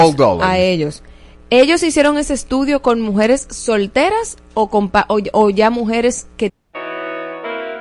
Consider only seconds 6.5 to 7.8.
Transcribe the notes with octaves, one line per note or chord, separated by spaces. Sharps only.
E3 B3 D#4 E4 F#4 C#5
A#3 C4 E4 F#4 A#4